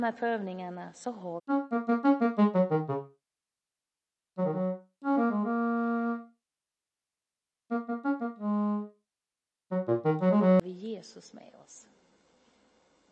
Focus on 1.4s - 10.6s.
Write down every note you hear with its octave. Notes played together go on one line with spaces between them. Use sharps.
C#4
A#3
A#3
C#4
A#3
G#3
F#3
D#3
C#3
F#3
D#3
F#3
C#4
A#3
G#3
A#3
A#3
A#3
C#4
A#3
G#3
F#3
A#2
D#3
F#3
G#3
F#3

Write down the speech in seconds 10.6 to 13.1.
vi Jesus med oss.